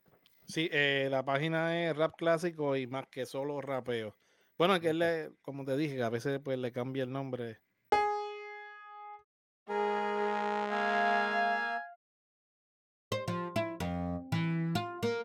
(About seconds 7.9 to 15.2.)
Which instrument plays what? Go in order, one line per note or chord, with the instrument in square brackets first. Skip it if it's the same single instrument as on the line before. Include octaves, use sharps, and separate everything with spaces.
[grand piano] G#4
[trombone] G#3 [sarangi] G#4 [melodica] A#4 G#5
[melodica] A#3 E6 [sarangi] F5 [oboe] G#5
[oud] C5
F3
E4
F2
E3
F4
A#3